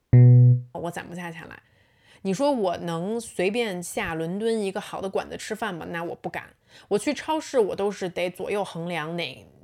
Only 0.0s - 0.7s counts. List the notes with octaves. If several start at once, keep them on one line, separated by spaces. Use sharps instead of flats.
B2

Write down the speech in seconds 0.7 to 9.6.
我攒不下钱来。你说我能随便下伦敦一个好的馆子吃饭吗？那我不敢。我去超市，我都是得左右衡量哪